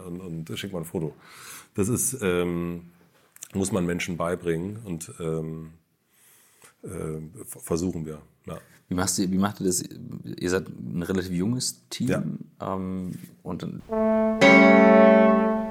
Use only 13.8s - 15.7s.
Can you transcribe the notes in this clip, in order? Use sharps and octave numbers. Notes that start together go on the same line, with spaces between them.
A3
G3 A3 C#4 C#5